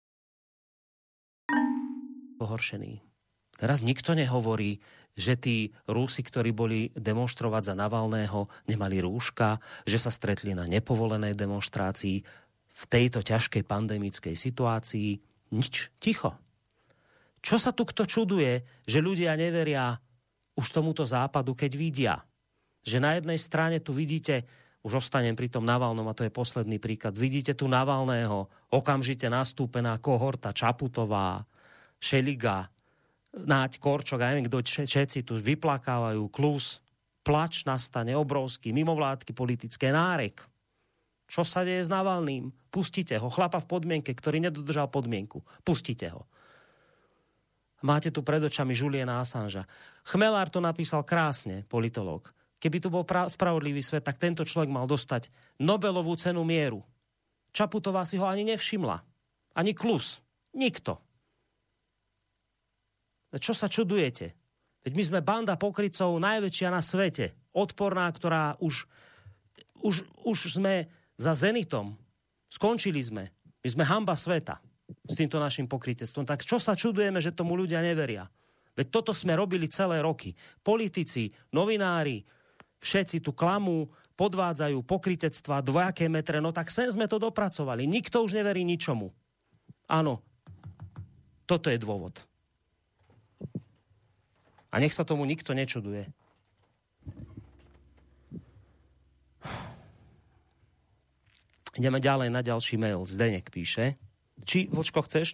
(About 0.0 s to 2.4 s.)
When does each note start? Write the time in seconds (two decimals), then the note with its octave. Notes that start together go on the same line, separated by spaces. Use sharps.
1.49 D4
1.53 B3
1.56 C4